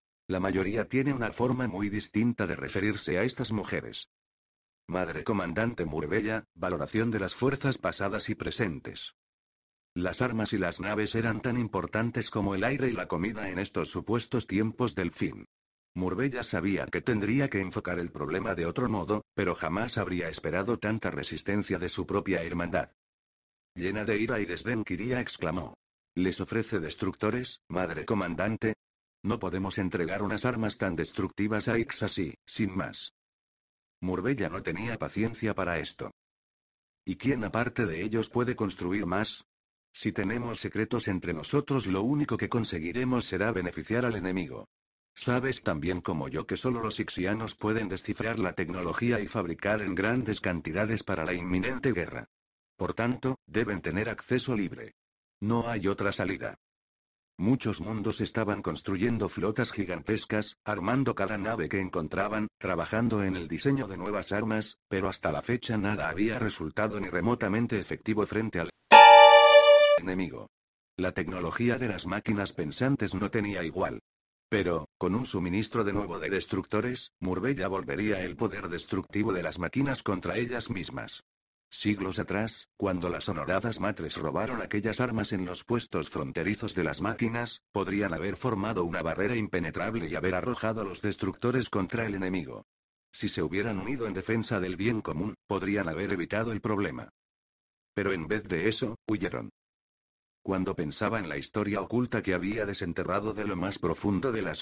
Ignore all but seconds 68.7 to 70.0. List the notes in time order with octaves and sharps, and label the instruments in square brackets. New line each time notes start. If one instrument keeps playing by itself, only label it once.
[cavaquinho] A#4 G#5 A5 [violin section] D5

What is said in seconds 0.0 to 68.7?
La mayoría tiene una forma muy distinta de referirse a estas mujeres. Madre Comandante Murbella, valoración de las fuerzas pasadas y presentes. Las armas y las naves eran tan importantes como el aire y la comida en estos supuestos tiempos del fin. Murbella sabía que tendría que enfocar el problema de otro modo, pero jamás habría esperado tanta resistencia de su propia hermandad. Llena de ira y desdén, Kiria exclamó. ¿Les ofrece destructores, madre comandante? No podemos entregar unas armas tan destructivas a Ix así, sin más. Murbella no tenía paciencia para esto. ¿Y quién aparte de ellos puede construir más? Si tenemos secretos entre nosotros, lo único que conseguiremos será beneficiar al enemigo. Sabes también como yo que solo los ixianos pueden descifrar la tecnología y fabricar en grandes cantidades para la inminente guerra. Por tanto, deben tener acceso libre. No hay otra salida. Muchos mundos estaban construyendo flotas gigantescas, armando cada nave que encontraban, trabajando en el diseño de nuevas armas, pero hasta la fecha nada había resultado ni remotamente efectivo frente al